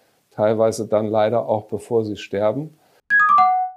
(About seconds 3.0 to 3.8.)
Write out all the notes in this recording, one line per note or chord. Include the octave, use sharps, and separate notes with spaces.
G#6
D#6
D6
F#5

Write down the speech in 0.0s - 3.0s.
teilweise dann leider auch bevor sie sterben.